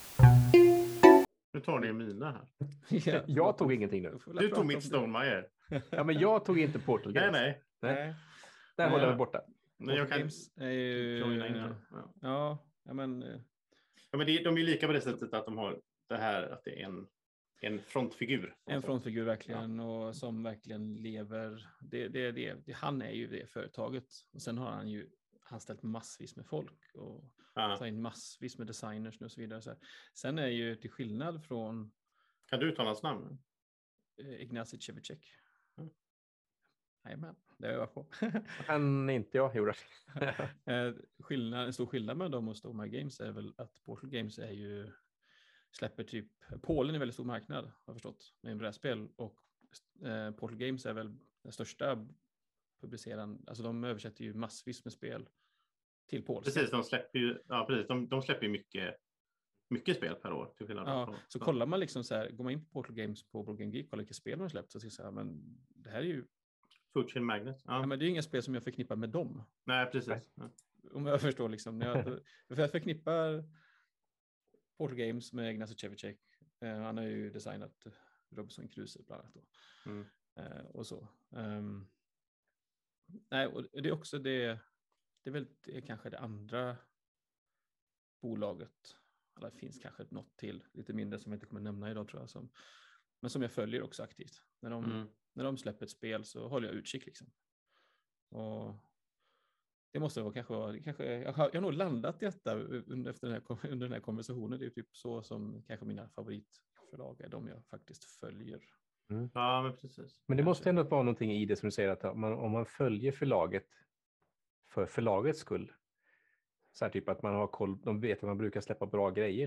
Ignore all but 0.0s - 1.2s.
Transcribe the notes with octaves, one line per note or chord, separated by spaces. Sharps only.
C2 B2
F4
C#4 E4 F#4 B4 A5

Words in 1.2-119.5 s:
Nu tar ni mina här. ja, Jag tog ingenting nu. vi Du tog mitt. Stonemeyer. Ja, men jag tog inte Portal Nej, Games. nej. Nej. Där Nej. håller jag mig borta. Men jag Portal kan Games är ju... Ja. Ja, ja men... eh, Ja, men det, de är lika på det sättet att de har det här att det är en, en frontfigur. En frontfigur verkligen och som verkligen lever. Det, det, det, han är ju det företaget och sen har han ju anställt massvis med folk och Ja. in massvis med designers nu och så vidare. Så. Sen är ju till skillnad från Kan du uttala hans namn? eh, Ignacy Cevicek. Jajamän, det är jag på. Kan inte jag, Jonas. Eh, skillnad, en stor skillnad med dem och Stormar Games är väl att Portal Games är ju släpper typ, Polen är en väldigt stor marknad har jag förstått med brädspel och eh, Portal Games är väl den största publiceraren, alltså de översätter ju massvis med spel till polska. Precis, de släpper ju, ja, precis, de, de släpper ju mycket, mycket spel per år. Till skillnad Ja, från- så kollar man liksom så här, går man in på Portal Games på Board Game Geek och kollar vilka spel de har släppt så ser man så här, men det här är ju, Food Chain Magnet. Ja. ja, men det är inga spel som jag förknippar med dem. Nej, precis. Ja. Om jag förstår liksom. Jag, för jag förknippar Portal Games med Ignacy Cevicek. Eh, han har ju designat Robinson Crusoe bland annat. Mm. Eh, och så. Ehm, nej, och det är också det. Det är väl det är kanske det andra bolaget. Eller det finns kanske något till lite mindre som jag inte kommer nämna idag tror jag. Som, men som jag följer också aktivt. När de, Mm. När de släpper ett spel så håller jag utkik liksom. Och det måste vara kanske, kanske jag, har, jag har nog landat i detta under, efter den här, under den här konversationen. Det är typ så som kanske mina favoritförlag är, de jag faktiskt följer. Mm. Ja, men precis. Men det måste ändå vara någonting i det som du säger att man, om man följer förlaget för förlagets skull. Så här typ att man har koll, de vet att man brukar släppa bra grejer